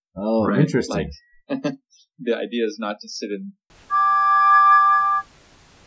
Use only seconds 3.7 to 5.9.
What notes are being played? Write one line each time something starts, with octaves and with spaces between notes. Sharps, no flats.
G5 D6 G#6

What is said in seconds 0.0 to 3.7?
oh, Right, interesting. Like the idea is not to sit in